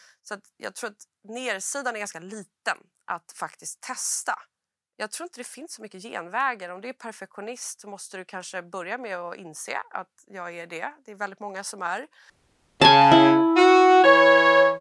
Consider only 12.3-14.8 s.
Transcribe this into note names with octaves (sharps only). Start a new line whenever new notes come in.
C#3 G#5 A5
E4
F#4
E3 B4 C#5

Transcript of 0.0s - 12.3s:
Så att jag tror att nersidan är ganska liten att faktiskt testa. Jag tror inte det finns så mycket genvägar. Om du är perfektionist så måste du kanske börja med att inse att jag är det. Det är väldigt många som är.